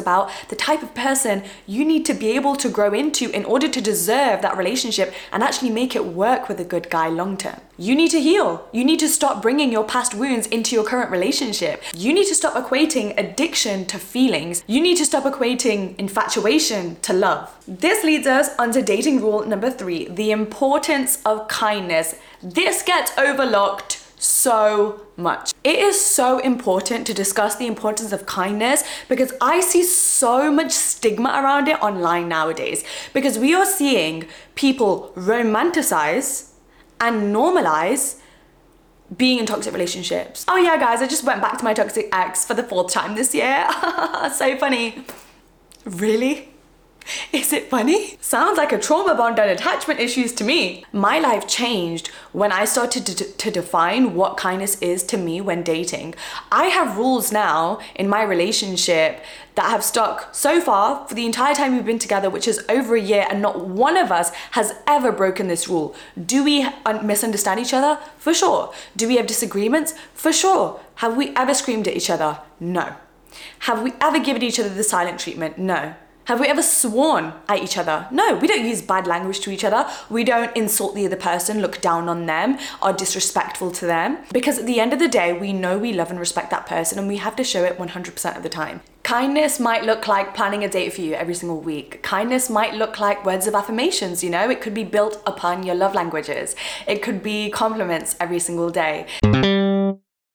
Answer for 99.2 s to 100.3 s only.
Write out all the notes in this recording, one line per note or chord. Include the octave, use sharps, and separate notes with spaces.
G#2
C3
G3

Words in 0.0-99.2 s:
about the type of person you need to be able to grow into in order to deserve that relationship and actually make it work with a good guy long term. You need to heal. You need to stop bringing your past wounds into your current relationship. You need to stop equating addiction to feelings. You need to stop equating infatuation to love. This leads us onto dating rule number three the importance of kindness. This gets overlooked so much. It is so important to discuss the importance of kindness because I see so much stigma around it online nowadays because we are seeing people romanticize and normalize being in toxic relationships. Oh yeah, guys, I just went back to my toxic ex for the fourth time this year. so funny. Really? Is it funny? Sounds like a trauma bond and attachment issues to me. My life changed when I started to, to define what kindness is to me when dating. I have rules now in my relationship that have stuck so far for the entire time we've been together, which is over a year, and not one of us has ever broken this rule. Do we misunderstand each other? For sure. Do we have disagreements? For sure. Have we ever screamed at each other? No. Have we ever given each other the silent treatment? No. Have we ever sworn at each other? No, we don't use bad language to each other. We don't insult the other person, look down on them, or disrespectful to them. Because at the end of the day, we know we love and respect that person and we have to show it 100% of the time. Kindness might look like planning a date for you every single week. Kindness might look like words of affirmations, you know? It could be built upon your love languages. It could be compliments every single day.